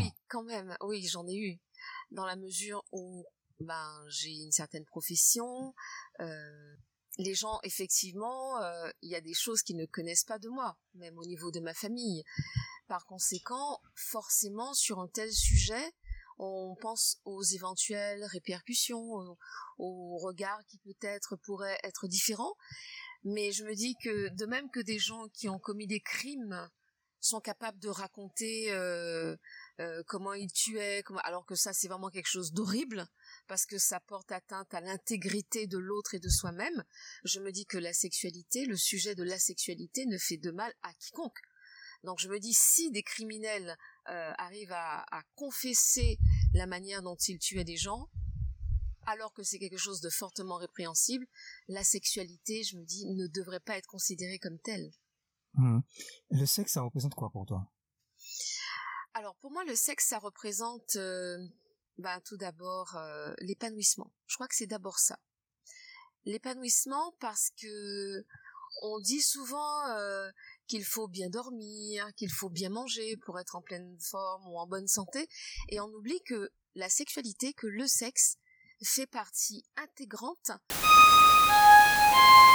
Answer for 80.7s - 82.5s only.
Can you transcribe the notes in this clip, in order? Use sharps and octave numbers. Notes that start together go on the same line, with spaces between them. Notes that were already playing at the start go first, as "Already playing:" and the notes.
D#6
G#5
C6